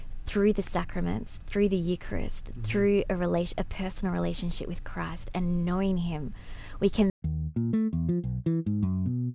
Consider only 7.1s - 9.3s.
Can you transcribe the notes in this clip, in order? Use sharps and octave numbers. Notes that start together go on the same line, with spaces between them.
D#2
A#2
A3
E2
F3
B1
E3
G#2
F#2
B2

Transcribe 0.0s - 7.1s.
through the sacraments, through the Eucharist, mm-hmm. through a relation, a personal relationship with Christ and knowing him, we can